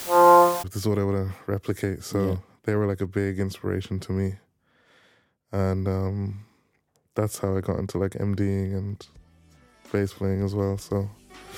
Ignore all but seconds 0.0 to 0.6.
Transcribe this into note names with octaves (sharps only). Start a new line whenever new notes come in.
F3